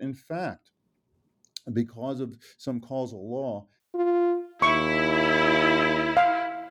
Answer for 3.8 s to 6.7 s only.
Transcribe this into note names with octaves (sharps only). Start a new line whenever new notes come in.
F4
D#2 E4 C#6
F5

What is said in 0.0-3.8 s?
in fact because of some causal law,